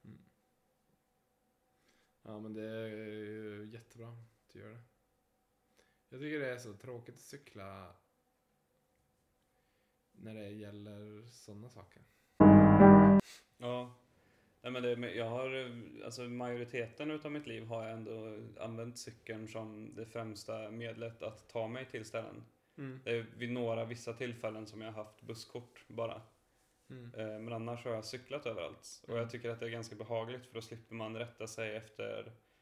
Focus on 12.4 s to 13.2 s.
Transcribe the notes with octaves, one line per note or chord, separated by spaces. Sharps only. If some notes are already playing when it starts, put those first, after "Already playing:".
Already playing: G#1 G2 D#3 G#3
G3 G4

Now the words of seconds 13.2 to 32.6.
Ja. Nej, men det, jag har, alltså majoriteten utav mitt liv har jag ändå använt cykeln som det främsta medlet att ta mig till ställen. Mm. Det är vid några vissa tillfällen som jag har haft busskort bara. Mm. Eh, Men annars har jag cyklat överallt. Och Mm. jag tycker att det är ganska behagligt för då slipper man rätta sig efter